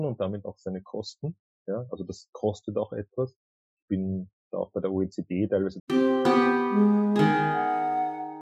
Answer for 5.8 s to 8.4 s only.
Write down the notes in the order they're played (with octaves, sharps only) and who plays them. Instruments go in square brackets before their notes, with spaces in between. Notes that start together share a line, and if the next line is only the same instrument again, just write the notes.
[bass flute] C4 [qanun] G4
[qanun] B3 G4
[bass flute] G#3
[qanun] D#3 G#4
[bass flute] F#5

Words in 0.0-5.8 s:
und damit auch seine Kosten. Ja, also das kostet auch etwas. Ich bin auch bei der OECD teilweise